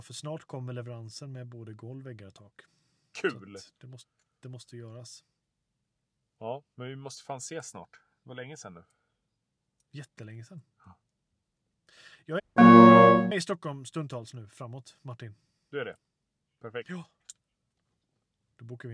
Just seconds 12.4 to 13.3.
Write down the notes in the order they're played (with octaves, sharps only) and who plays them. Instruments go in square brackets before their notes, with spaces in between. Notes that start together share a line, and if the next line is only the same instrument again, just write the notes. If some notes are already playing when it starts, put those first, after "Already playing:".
[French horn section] A#2 [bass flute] F#3 [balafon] A#3 [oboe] C#5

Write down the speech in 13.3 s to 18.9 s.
är i Stockholm stundtals nu framåt, Martin. Du är det. Perfekt. Ja. Då bokar vi